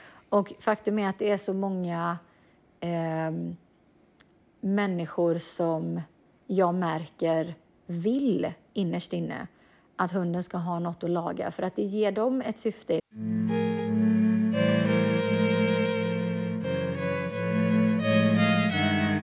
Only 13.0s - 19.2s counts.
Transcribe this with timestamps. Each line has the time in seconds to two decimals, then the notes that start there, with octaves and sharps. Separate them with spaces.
13.14 A2 F3 A3
13.49 G#4 A#4
13.84 A2 F#3 A3
14.53 A2 E3 G3 C5 D5
14.88 A#4 C5
15.24 A2 F3 G#3
15.94 A2 F3 A3
16.62 F#2 C#3 E3 A#4 C5
16.97 B4 C#5
17.32 A2 F3 A3 B4 C#5
18.02 A2 F3 G#3 C#5 D#5
18.37 D#5 F5
18.72 G2 D#3 G#3 E5 F#5